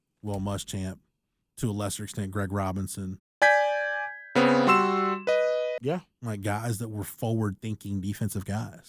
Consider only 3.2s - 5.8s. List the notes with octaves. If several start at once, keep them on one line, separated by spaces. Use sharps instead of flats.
D5 G#5 G6 G#6 B6
C#3 B3 C4
G3 F#4 C6 E6 E7
B4 D#5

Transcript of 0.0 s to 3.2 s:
Will Muschamp, to a lesser extent Greg Robinson.